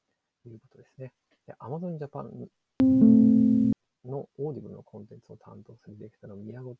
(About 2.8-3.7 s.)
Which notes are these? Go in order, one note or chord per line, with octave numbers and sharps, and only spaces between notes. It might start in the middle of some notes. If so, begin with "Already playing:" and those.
Already playing: C4
A3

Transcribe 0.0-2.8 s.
ということですね。で Amazon Japan